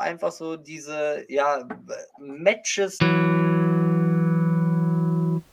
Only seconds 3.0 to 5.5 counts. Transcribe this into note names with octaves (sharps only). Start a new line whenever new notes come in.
E3 F#3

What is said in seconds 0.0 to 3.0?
einfach so diese ja, Matches